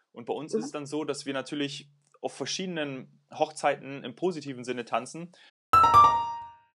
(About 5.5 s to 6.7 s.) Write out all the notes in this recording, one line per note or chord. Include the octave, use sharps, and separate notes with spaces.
E6
A#5
D6
A#5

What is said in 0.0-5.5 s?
Und bei uns mhm. ist es dann so, dass wir natürlich auf verschiedenen Hochzeiten im positiven Sinne tanzen